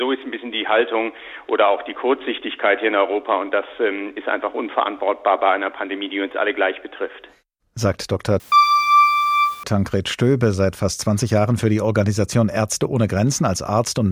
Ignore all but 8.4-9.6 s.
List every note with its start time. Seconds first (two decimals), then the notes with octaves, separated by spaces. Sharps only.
8.52 D6